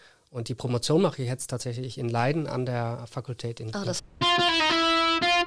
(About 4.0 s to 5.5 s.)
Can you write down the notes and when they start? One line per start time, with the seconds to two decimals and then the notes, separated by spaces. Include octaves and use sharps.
4.22 F4
4.39 F4
4.49 E4
4.61 D#4
4.71 E4
5.22 F4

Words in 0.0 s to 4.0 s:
Und die Promotion mache ich jetzt tatsächlich in Leiden an der Fakultät in Ah, das